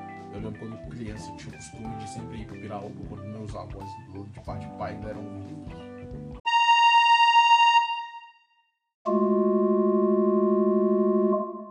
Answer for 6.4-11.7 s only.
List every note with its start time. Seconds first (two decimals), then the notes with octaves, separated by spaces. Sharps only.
6.46 A#5
9.07 G#3 A3 F4 F#4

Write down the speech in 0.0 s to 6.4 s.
Eu lembro quando criança eu tinha o costume de sempre ir pro Piraúba, quando meus avós de parte de pai ainda eram vivos.